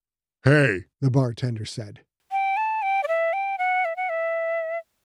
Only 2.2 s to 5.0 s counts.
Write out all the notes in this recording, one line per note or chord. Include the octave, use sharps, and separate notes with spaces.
G5
A5
G5
D5
E5
G5
F#5
E5
F#5
E5